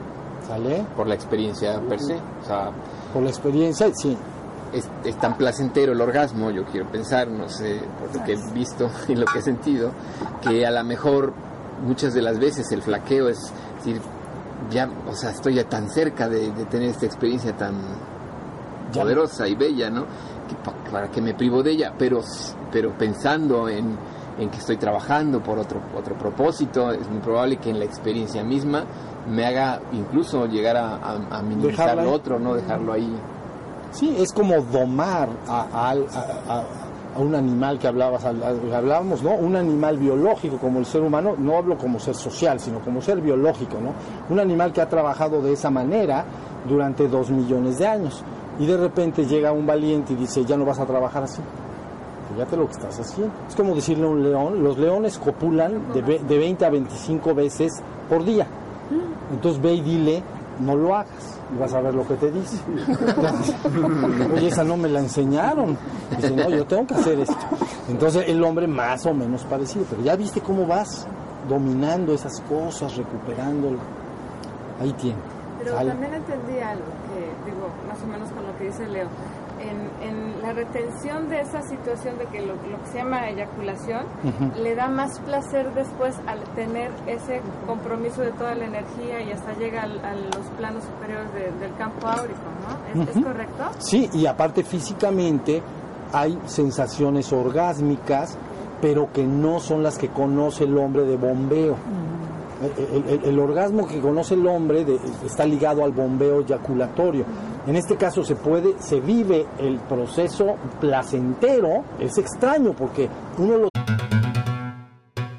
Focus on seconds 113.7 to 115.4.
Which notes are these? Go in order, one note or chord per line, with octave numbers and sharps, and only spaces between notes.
B2
A2
B2
A2
B2
B2
B2
B2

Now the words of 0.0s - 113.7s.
¿Sale? Por la experiencia per se. O sea, Por la experiencia, sí. es, es tan placentero el orgasmo, yo quiero pensar, no sé, por lo que he visto y lo que he sentido, que a lo mejor muchas de las veces el flaqueo es decir, ya, o sea, estoy ya tan cerca de, de tener esta experiencia tan Ya. poderosa y bella, ¿no? Que pa- para que me privo de ella, pero, pero pensando en, en que estoy trabajando por otro, otro propósito, es muy probable que en la experiencia misma me haga incluso llegar a, a, a minimizar lo otro, ¿no? Dejarlo ahí. Sí, es como domar a, a- un animal que hablabas, hablábamos, ¿no? Un animal biológico como el ser humano, no hablo como ser social, sino como ser biológico, ¿no? Un animal que ha trabajado de esa manera durante dos millones de años. Y de repente llega un valiente y dice, ya no vas a trabajar así. Fíjate lo que estás haciendo. Es como decirle a un león, los leones copulan de, de 20 a 25 veces por día. Entonces ve y dile, no lo hagas. Y vas a ver lo que te dice. Oye, esa no me la enseñaron. Dice, no, yo tengo que hacer esto. Entonces el hombre más o menos parecido. Pero ya viste cómo vas dominando esas cosas, recuperándolo. Ahí tiene. Pero ¿Sale? también entendí algo, que digo, más o menos con lo que dice Leo. En, en la retención de esa situación de que lo, lo que se llama eyaculación le da más placer después al tener ese compromiso de toda la energía y hasta llega al- a los planos superiores de- del campo áurico, ¿no? ¿Es, ¿Es correcto? Sí, y aparte físicamente hay sensaciones orgásmicas, pero que no son las que conoce el hombre de bombeo. El, orgasmo que conoce el hombre de- está ligado al bombeo eyaculatorio. En este caso se puede, se vive el proceso placentero, es extraño porque uno lo